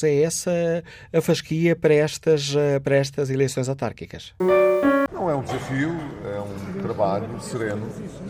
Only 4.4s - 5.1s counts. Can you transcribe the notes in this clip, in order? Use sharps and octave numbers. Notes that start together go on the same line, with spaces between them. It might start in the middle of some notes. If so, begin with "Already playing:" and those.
Already playing: F#3
D5
C#4